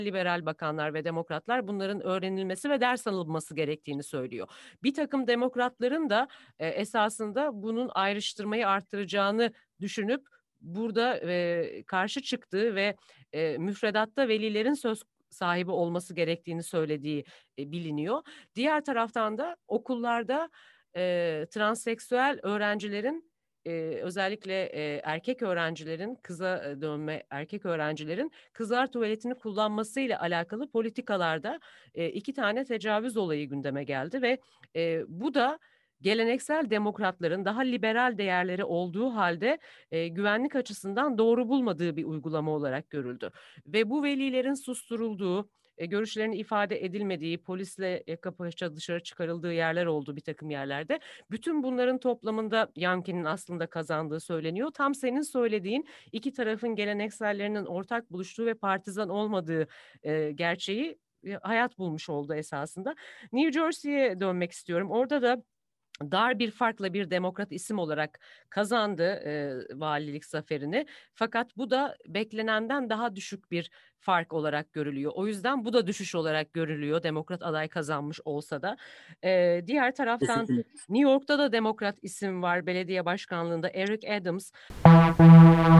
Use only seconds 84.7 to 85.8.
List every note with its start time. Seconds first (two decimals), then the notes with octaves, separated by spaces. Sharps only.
84.85 E3
85.19 E3